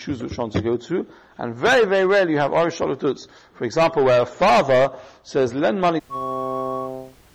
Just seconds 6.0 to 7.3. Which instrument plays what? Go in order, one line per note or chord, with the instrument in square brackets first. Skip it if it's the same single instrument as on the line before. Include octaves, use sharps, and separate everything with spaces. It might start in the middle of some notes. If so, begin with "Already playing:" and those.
[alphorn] C3 [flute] C#6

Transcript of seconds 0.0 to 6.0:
choose which one to go to, and very, very rarely you have oiv shalotutz. For example, where a father says, lend money